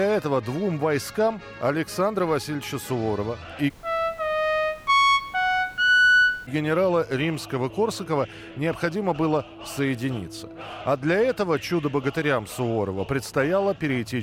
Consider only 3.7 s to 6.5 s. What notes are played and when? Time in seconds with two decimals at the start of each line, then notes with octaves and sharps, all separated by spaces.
3.84 E5
4.20 D#5
4.88 C#6
5.35 F#5
5.79 F#6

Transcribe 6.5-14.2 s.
генерала римского Корсакова необходимо было соединиться. А для этого чудо-богатырям Суворова предстояло перейти